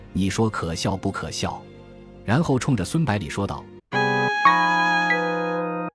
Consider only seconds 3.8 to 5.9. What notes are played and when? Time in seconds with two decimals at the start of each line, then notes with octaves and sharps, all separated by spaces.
3.93 C3 G3 B3 G#4 G#5
4.45 F3 D#4 B5 C#6 A#6
5.10 B4 B6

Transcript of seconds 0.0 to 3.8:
你说可笑不可笑？然后冲着孙百里说道